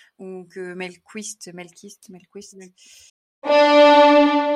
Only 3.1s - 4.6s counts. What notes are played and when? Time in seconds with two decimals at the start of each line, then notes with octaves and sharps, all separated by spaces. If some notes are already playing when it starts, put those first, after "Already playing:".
3.47 D4